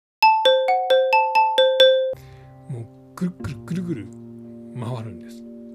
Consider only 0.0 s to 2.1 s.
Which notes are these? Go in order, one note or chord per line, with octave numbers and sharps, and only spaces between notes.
A5
C5
F#5
C5
A5
A5
C5
C5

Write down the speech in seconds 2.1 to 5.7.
もうぐるぐるぐるぐる回るんです。